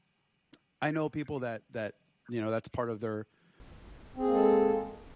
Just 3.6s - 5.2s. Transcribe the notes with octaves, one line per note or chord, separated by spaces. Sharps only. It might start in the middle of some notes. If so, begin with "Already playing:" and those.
G#3 A#3 C4 G#4 A4